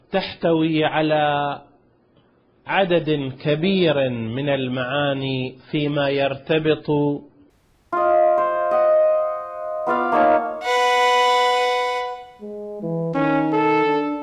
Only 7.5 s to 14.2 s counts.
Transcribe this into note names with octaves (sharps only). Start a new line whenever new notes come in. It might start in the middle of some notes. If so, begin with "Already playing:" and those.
F4 D#5
C5
D#5 F#5
B3 F4 D5 F5
A#3 D#4 C#5 A5
B4 F#5
G#3
E3
D#3 C#4
A4
D4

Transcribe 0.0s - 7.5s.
تحتوي على عدد كبير من المعاني فيما يرتبط